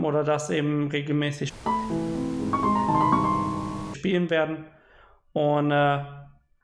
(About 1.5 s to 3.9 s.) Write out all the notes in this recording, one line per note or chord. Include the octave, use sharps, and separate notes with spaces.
A3 B5
E3
C4
G#2
C#6
G#3 C6
A#5
D#3 A5
C6
B5
G2 C#6
C6